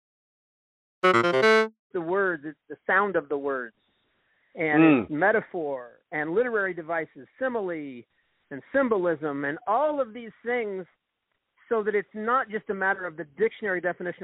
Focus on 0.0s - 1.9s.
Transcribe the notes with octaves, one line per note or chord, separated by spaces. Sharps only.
F#3
A#2
F3
C3
A3